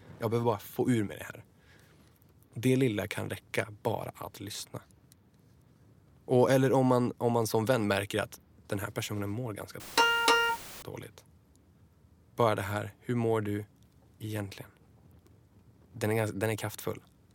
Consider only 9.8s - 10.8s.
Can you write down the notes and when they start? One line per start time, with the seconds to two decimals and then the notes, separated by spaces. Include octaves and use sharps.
9.98 A#4
10.28 A#4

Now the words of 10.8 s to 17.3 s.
dåligt. Bara det här, hur mår du egentligen? Den är, den är kraftfull.